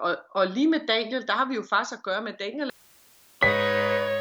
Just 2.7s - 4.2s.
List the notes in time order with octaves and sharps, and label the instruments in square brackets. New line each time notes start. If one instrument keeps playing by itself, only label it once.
[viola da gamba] G#2 D#4 [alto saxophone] B4 [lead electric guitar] C#5 [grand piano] B6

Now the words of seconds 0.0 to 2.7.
Og, og lige med Daniel, der har vi jo faktisk at gøre med, at Daniel